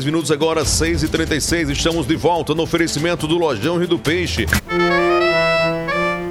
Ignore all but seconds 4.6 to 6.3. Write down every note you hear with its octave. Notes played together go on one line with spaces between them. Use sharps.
F3 A4
A4
C#5
D5
D#5
E5
E3
E3
C#5
F3 D5